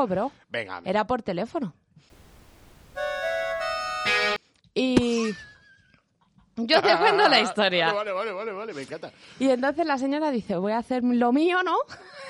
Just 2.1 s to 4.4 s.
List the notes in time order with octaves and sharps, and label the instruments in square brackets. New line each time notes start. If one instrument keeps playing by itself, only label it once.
[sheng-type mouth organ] C#5 F#5 [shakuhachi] D5
[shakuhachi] E5
[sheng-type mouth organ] D#5 F#5 E6
[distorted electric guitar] G#3 [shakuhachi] B4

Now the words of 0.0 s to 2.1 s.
cobró. Venga. Era por teléfono.